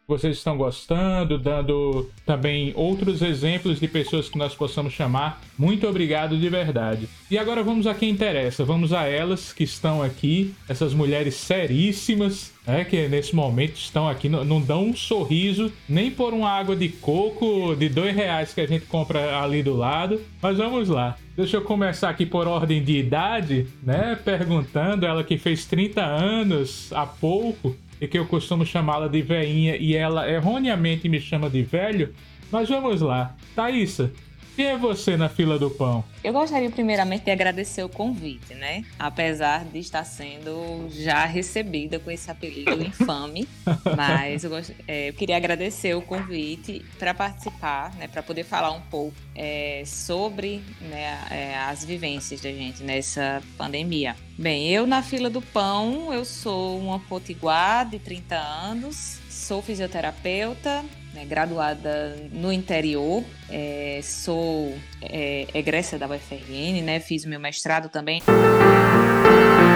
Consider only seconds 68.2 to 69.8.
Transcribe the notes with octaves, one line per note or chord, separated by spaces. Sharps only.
A#1 A#2 G3 A4
A4
A#1 A#2 G3 G4
A#1 A#2 G3
A#1 A#2 G3 A4
A#2 F3